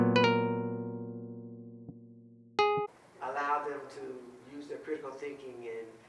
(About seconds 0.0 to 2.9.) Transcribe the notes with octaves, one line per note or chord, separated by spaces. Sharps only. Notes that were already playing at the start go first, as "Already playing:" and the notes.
Already playing: A#2 F#3 B3
B4
A#4
G#4